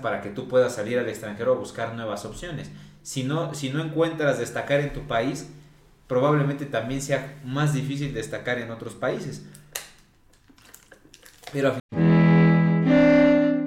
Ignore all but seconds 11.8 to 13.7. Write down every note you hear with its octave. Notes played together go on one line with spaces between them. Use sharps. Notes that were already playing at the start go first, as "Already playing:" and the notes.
E2 G#3 E4
C4 D4